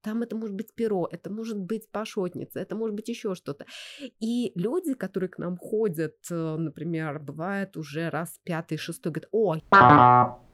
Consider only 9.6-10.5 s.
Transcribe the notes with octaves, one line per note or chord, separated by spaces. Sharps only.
G3
B2
D3
B2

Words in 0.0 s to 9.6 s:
Там это может быть перо, это может быть пашотница, это может быть еще что-то. И люди, которые к нам ходят, э, например, бывает уже раз пятый, шестой, говорят, о,